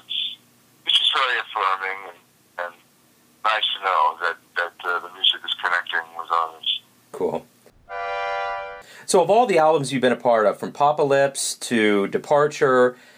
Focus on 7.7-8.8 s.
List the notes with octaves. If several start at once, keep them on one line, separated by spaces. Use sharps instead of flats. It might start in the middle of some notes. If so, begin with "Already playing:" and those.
B4 D5 F5 G5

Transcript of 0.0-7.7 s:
It's it's just very affirming and, and nice to know that that uh, the music is connecting with others. Cool.